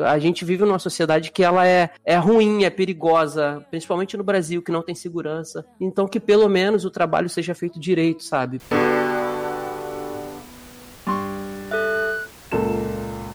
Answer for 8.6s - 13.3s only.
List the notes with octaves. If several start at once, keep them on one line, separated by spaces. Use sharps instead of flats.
G2 D3 B3 F#4 A4
G2 C6 C#6
A4 E5 F#6
C#2 A#2 A4 A#4 E7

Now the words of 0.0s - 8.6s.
A gente vive numa sociedade que ela é, é ruim, é perigosa, principalmente no Brasil, que não tem segurança. Então, que pelo menos o trabalho seja feito direito, sabe?